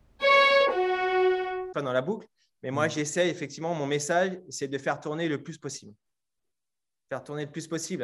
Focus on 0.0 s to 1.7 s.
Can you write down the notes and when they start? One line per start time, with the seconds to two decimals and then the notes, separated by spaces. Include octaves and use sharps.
0.23 C#5
0.74 F#4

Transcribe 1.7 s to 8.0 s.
fois dans la boucle. Mais moi, j'essaie effectivement, mon message, c'est de faire tourner le plus possible. Faire tourner le plus possible.